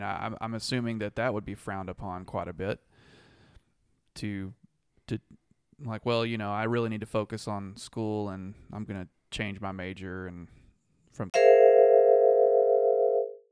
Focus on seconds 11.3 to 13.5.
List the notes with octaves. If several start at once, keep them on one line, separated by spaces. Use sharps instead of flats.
G#4 A#4 C5 E5 F5